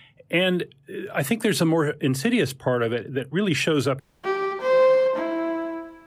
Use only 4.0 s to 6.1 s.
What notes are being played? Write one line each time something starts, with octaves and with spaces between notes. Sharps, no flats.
G4
C5
E4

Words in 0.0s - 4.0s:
And uh, I think there's a more insidious part of it that really shows up